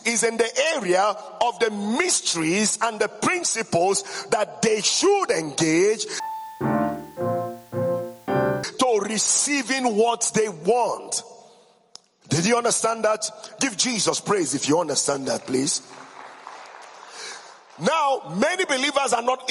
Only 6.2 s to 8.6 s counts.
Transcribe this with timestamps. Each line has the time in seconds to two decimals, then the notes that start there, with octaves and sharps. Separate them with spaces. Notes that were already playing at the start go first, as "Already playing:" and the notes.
Already playing: A5
6.61 D#2 D#3 A3 D4 F4
7.17 A#2 F3 C4
7.72 A#2 F3 C4
8.28 D2 C3 G3 D4 G5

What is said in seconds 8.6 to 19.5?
to receiving what they want. Did you understand that? Give Jesus praise if you understand that, please. Now, many believers are not